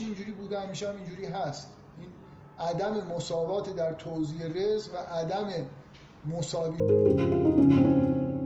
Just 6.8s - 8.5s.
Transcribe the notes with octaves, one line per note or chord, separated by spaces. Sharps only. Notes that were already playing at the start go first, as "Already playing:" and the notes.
Already playing: G#2 D#3 A#4 C5
G#4
F2 C#3 G4
F4
F4
D#4
F2 C#3 C#4
C4
C#4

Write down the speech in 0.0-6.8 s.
اینجوری بوده همیشه هم اینجوری هست. این عدم مساوات در توزیع رزق و عدم مساوی